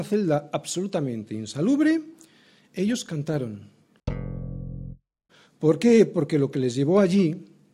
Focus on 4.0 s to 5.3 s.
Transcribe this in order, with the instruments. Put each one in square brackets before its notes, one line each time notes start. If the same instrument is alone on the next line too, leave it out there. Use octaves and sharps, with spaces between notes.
[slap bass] F1 G#2